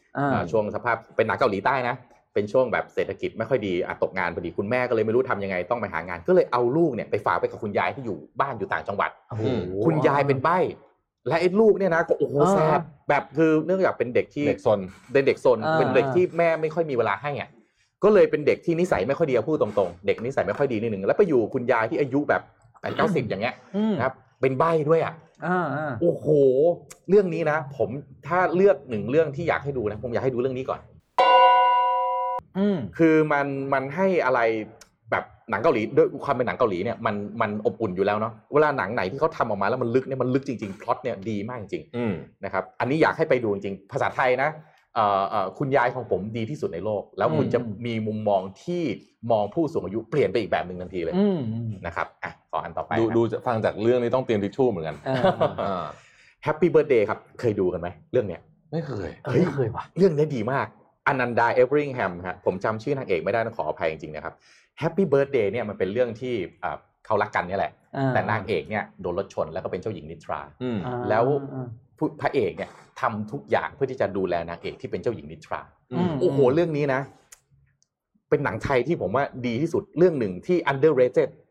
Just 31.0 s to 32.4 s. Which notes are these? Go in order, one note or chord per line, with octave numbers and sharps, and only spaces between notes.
C5 F#5 B5